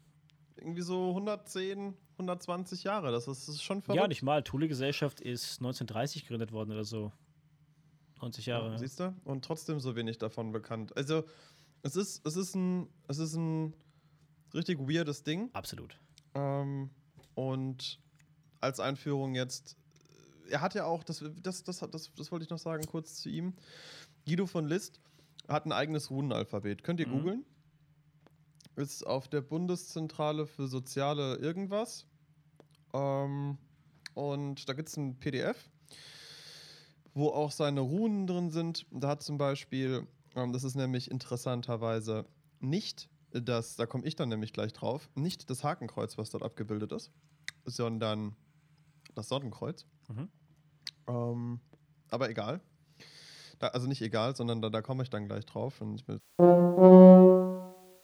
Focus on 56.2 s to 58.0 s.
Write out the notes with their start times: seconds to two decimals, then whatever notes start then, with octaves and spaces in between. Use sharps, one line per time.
56.39 F3
56.78 F#3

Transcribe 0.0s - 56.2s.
Irgendwie so 110, 120 Jahre. Das ist, das ist schon verrückt. Ja, nicht mal. Thule-Gesellschaft ist 1930 gegründet worden oder so. 90 Jahre. Ja, siehst du? Und trotzdem so wenig davon bekannt. Also, es ist, es ist, ein, es ist ein richtig weirdes Ding. Absolut. Ähm, und als Einführung jetzt, er hat ja auch, das, das, das, das, das wollte ich noch sagen, kurz zu ihm. Guido von List hat ein eigenes Runenalphabet. Könnt ihr mhm. googeln? Ist auf der Bundeszentrale für Soziale irgendwas. Ähm, und da gibt es ein PDF, wo auch seine Runen drin sind. Da hat zum Beispiel, ähm, das ist nämlich interessanterweise nicht das, da komme ich dann nämlich gleich drauf, nicht das Hakenkreuz, was dort abgebildet ist, sondern das Sonnenkreuz. Mhm. Ähm, aber egal. Da, also nicht egal, sondern da, da komme ich dann gleich drauf und ich will